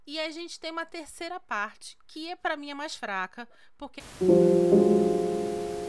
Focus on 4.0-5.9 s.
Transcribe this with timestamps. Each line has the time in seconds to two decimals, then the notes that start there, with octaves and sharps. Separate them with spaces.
4.21 F#3
4.28 F3 G3
4.71 F#3 G#3